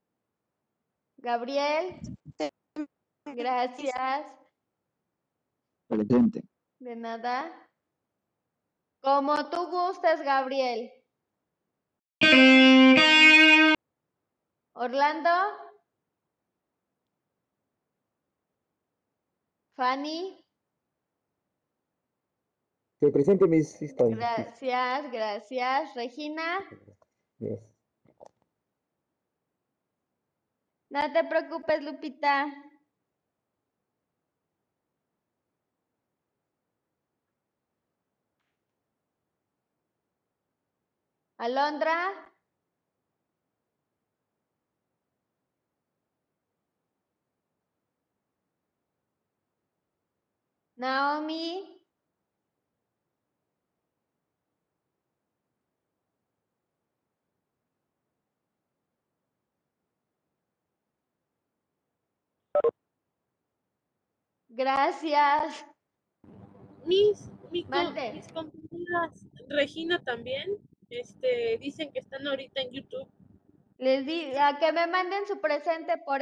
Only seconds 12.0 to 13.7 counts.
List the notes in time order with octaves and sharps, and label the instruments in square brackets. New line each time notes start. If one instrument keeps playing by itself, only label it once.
[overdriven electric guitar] D#4
C4
D#4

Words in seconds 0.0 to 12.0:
Gabriel, gracias. Presente. De nada. Como tú gustes, Gabriel.